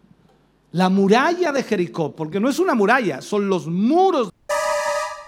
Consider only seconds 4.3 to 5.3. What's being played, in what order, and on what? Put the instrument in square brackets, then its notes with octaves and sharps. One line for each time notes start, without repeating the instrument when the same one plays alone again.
[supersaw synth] D5 D#5 G#5 A#5 B5